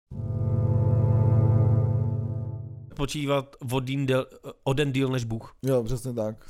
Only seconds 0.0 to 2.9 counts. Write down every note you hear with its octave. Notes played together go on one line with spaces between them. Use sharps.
F#1 A2